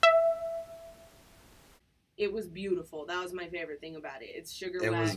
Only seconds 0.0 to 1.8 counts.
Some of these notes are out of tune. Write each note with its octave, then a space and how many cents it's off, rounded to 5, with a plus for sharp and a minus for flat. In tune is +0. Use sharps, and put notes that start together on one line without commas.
E5 +10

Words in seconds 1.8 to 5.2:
It was beautiful. That was my favorite thing about it. It's sugar it wax.